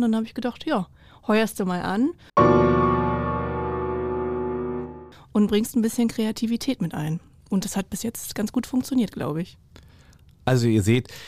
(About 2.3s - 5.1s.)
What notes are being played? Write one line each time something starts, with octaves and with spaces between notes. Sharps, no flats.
D#2 B2 F3 D5 C#6